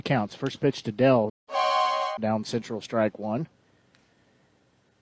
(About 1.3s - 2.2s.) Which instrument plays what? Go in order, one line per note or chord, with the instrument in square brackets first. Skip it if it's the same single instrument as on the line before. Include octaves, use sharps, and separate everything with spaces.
[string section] C#5 D#5 F#5 G5 C6 C#6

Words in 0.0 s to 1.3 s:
counts. First pitch to Dell